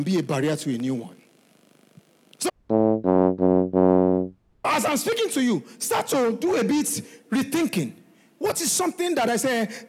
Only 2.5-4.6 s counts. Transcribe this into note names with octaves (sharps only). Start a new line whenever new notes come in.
A2
F#2
F#2
F#2